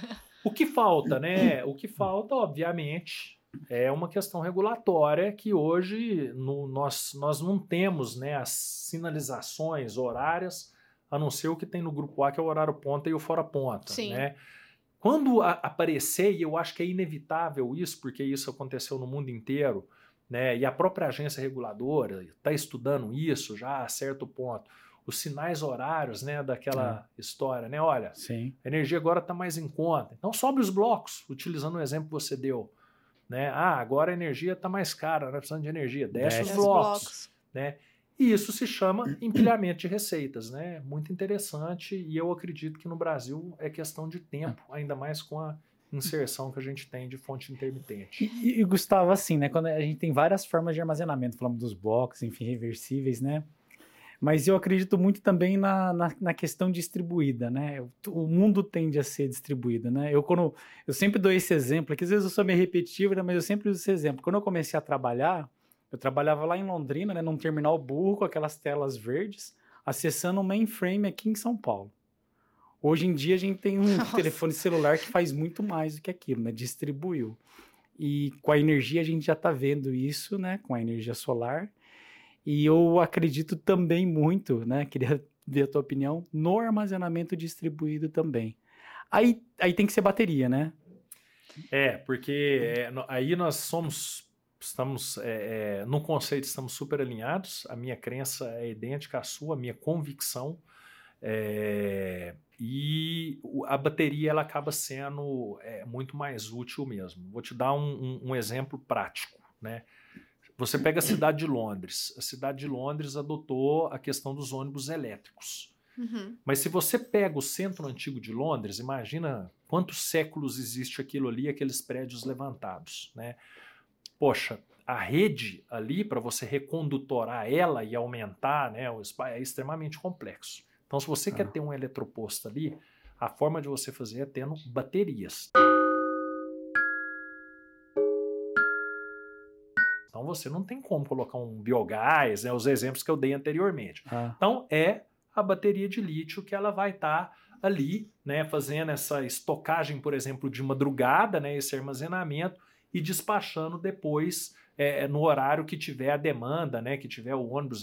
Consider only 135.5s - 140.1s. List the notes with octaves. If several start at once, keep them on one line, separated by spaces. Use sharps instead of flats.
D#4 F#4 C5 D#6 F#6
F6 G#6
D#4 G#4 C#5
F6 G#6
F#6 A#6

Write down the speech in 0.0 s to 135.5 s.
o que falta, né? O que falta, obviamente, é uma questão regulatória que hoje no, nós, nós não temos né, as sinalizações horárias, a não ser o que tem no grupo A, que é o horário ponta e o fora ponta. Sim. Né? Quando a, aparecer, e eu acho que é inevitável isso, porque isso aconteceu no mundo inteiro, né, e a própria agência reguladora está estudando isso já a certo ponto, os sinais horários né, daquela é. história, né? Olha, Sim. a energia agora está mais em conta. Então sobe os blocos, utilizando o exemplo que você deu. Né? Ah, agora a energia está mais cara, não é precisando de energia. Desce, Desce os blocos. blocos. Né? E isso se chama empilhamento de receitas, né? Muito interessante e eu acredito que no Brasil é questão de tempo, ainda mais com a inserção que a gente tem de fonte intermitente. E, e, Gustavo, assim, né? Quando a gente tem várias formas de armazenamento, falamos dos blocos, enfim, reversíveis, né? Mas eu acredito muito também na, na, na, questão distribuída, né? O mundo tende a ser distribuído, né? Eu, quando, eu sempre dou esse exemplo, que às vezes eu sou meio repetitivo, né? mas eu sempre uso esse exemplo. Quando eu comecei a trabalhar, eu trabalhava lá em Londrina, né, num terminal burro com aquelas telas verdes, acessando um mainframe aqui em São Paulo. Hoje em dia a gente tem um Nossa. telefone celular que faz muito mais do que aquilo, né? Distribuiu. E com a energia a gente já está vendo isso, né? Com a energia solar. E eu acredito também muito, né? Queria ver a tua opinião, no armazenamento distribuído também. Aí, aí tem que ser bateria, né? É, porque é, aí nós somos, estamos, é, é, no conceito estamos super alinhados, a minha crença é idêntica à sua, a minha convicção, é, e a bateria ela acaba sendo é, muito mais útil mesmo. Vou te dar um, um, um exemplo prático, né? Você pega a cidade de Londres. A cidade de Londres adotou a questão dos ônibus elétricos. Uhum. Mas se você pega o centro antigo de Londres, imagina quantos séculos existe aquilo ali, aqueles prédios levantados, né? Poxa, a rede ali para você recondutorar ela e aumentar, né, o é extremamente complexo. Então, se você ah. quer ter um eletroposto ali, a forma de você fazer é tendo baterias.